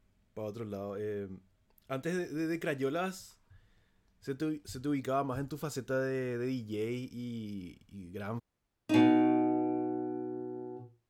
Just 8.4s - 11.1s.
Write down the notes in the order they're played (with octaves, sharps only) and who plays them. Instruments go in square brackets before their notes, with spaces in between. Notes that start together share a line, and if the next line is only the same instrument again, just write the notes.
[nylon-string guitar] B2 D#4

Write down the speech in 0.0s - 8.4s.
para otro lado, eh, antes de, de, de Crayolas, se te, se te, ubicaba más en tu faceta de, de DJ y, y, gran